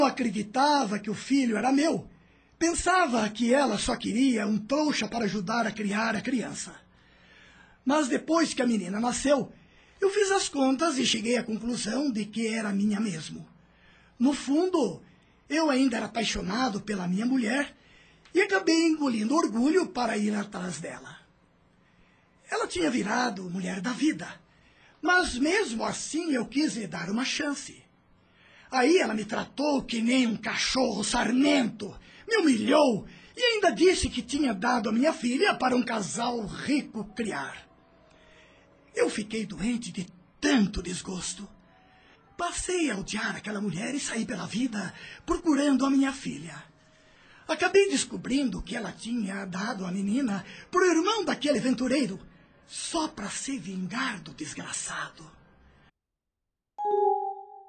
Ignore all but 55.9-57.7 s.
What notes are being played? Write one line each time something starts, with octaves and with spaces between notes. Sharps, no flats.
G#5
G#4
G4
G#5
G5